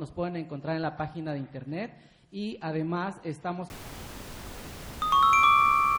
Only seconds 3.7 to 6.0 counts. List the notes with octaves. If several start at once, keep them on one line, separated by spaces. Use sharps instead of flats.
D#6
C#6
E6
D7
D6